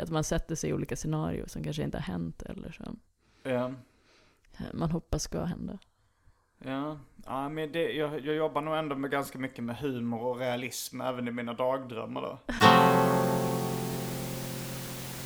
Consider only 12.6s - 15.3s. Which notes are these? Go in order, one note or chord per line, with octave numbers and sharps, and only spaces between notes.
C3 F3 F#3 A3 F#4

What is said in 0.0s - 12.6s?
Att man sätter sig i olika scenarier som kanske inte har hänt eller som Ja. eh, man hoppas ska hända. Ja, ja men det, jag, jag jobbar nog ändå med ganska mycket med humor och realism även i mina dagdrömmar då.